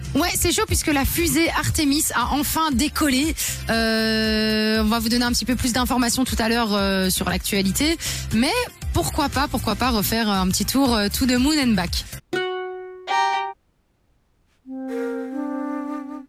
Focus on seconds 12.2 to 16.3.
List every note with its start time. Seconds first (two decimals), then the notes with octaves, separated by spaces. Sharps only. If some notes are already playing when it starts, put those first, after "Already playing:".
12.33 F#4 F#5
13.07 G4 A#5
14.66 C4
14.90 A#4
15.32 D4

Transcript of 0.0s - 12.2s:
Ouais, c'est chaud puisque la fusée Artemis a enfin décollé. Euh, on va vous donner un petit peu plus d'informations tout à l'heure euh, sur l'actualité, mais pourquoi pas, pourquoi pas refaire un petit tour euh, to the moon and back.